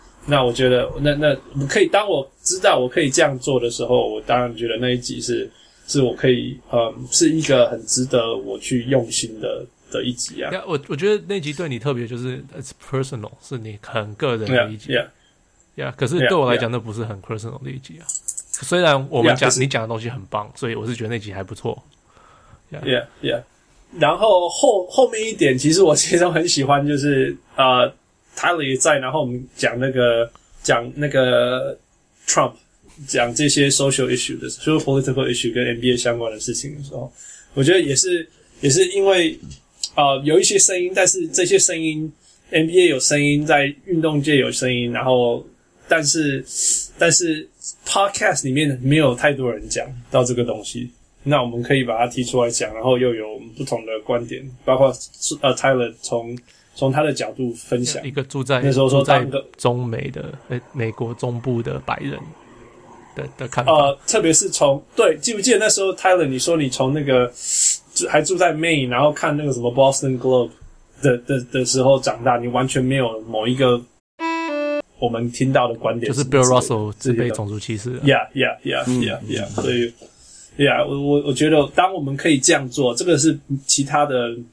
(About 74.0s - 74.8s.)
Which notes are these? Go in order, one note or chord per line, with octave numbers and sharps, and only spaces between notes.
E4
D4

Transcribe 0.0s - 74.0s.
那我觉得，那那可以当我知道我可以这样做的时候，我当然觉得那一集是是我可以，嗯，是一个很值得我去用心的的一集啊。我我觉得那集对你特别，就是 it's personal，是你很个人的一集。Yeah, 可是对我来讲，那不是很 personal 的一集啊。虽然我们讲你讲的东西很棒，所以我是觉得那集还不错。Yeah, yeah. 然后后后面一点，其实我其实很喜欢，就是呃，Tyler 也在，然后我们讲那个 讲那个 Trump 讲这些 social issue 的时候，就是 political issue 跟 NBA 相关的事情的时候，我觉得也是也是因为呃有一些声音，但是这些声音 NBA 有声音，在运动界有声音，然后 但是但是 podcast 里面没有太多人讲到这个东西，那我们可以把它提出来讲，然后又有不同的观点，包括 呃 Tyler 从。从他的角度分享，一个住在那时候说在中美的诶美国中部的白人 的的看法，呃，特别是从对记不记得那时候 Tyler 你说你从那个 还住在 Maine，然后看那个什么 Boston Globe 的的的时候长大，你完全没有某一个